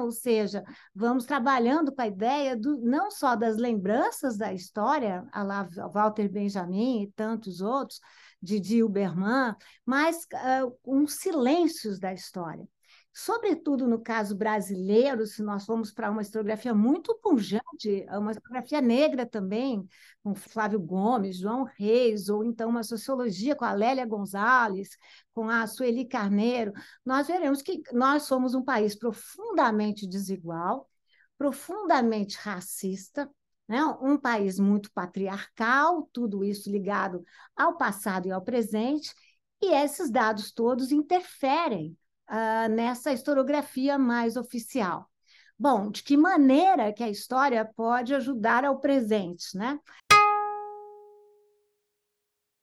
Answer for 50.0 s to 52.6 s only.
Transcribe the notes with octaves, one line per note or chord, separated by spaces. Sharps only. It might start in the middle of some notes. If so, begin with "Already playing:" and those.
G#4 G#5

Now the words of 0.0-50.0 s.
Ou seja, vamos trabalhando com a ideia do, não só das lembranças da história, a lá Walter Benjamin e tantos outros, de Dilberman, mas uh, uns silêncios da história sobretudo no caso brasileiro, se nós formos para uma historiografia muito pujante, uma historiografia negra também, com Flávio Gomes, João Reis, ou então uma sociologia com a Lélia Gonzalez, com a Sueli Carneiro, nós veremos que nós somos um país profundamente desigual, profundamente racista, né? um país muito patriarcal, tudo isso ligado ao passado e ao presente, e esses dados todos interferem uh, nessa historiografia mais oficial. Bom, de que maneira que a história pode ajudar ao presente, né?